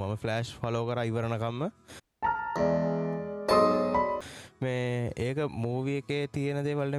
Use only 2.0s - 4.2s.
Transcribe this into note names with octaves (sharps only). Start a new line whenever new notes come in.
A5 A#5 F6
E2 G#3 D5
B1 G#2 D#5 A5 C6 D#6
D5 B5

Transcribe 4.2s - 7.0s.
මේ ඒක මූවිය එකේ තියෙන දේවල්ල